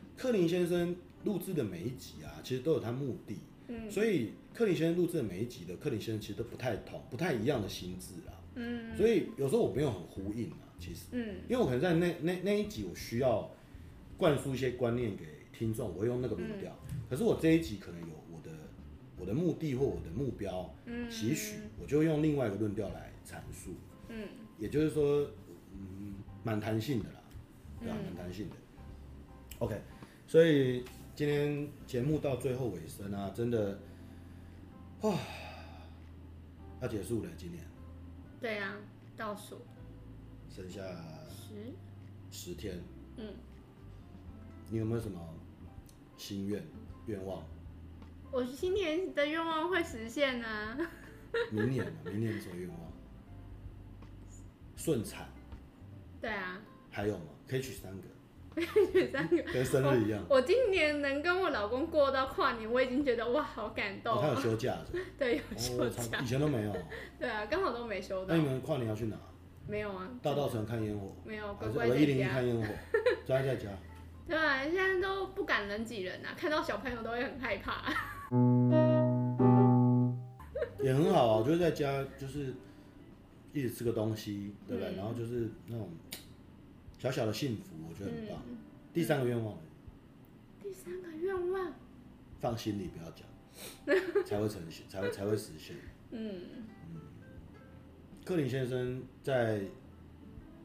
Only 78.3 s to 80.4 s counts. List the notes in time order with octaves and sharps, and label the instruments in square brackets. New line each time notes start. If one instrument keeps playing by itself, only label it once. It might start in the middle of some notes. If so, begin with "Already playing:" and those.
Already playing: [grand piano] B2
[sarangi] D#4
[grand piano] B2 [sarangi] G3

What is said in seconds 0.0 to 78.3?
克林先生。录制的每一集啊，其实都有它目的，嗯，所以克林先生录制的每一集的克林先生其实都不太同、不太一样的心智啊，嗯，所以有时候我没有很呼应啊，其实，嗯，因为我可能在那那那一集我需要灌输一些观念给听众，我会用那个论调，嗯、可是我这一集可能有我的我的目的或我的目标，嗯，期许，我就用另外一个论调来阐述，嗯，也就是说，嗯，蛮弹性的啦，对啊？蛮弹性的。OK，所以今天节目到最后尾声啊，真的，啊，要结束了，今年。对啊，倒数。剩下十十天。嗯。你有没有什么心愿愿望？我今年的愿望会实现啊。明年，明年什么愿望？顺产。对啊。还有吗？可以取三个。三个跟生日一样我。我今年能跟我老公过到跨年，我已经觉得哇，好感动。他有休假是吧？对，有休假。以前都没有。对啊，刚好都没休到。那你们跨年要去哪？没有啊。大稻城看烟火。没有，乖乖在家。一零一看烟火，宅在家。对啊，现在都不敢人挤人啊，看到小朋友都会很害怕。